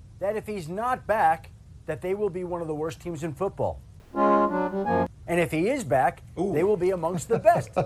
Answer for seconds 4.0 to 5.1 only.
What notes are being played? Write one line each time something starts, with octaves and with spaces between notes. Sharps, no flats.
G#3 C#4 F4
F#3 D4
G3
F#2 F3 A#3 G#5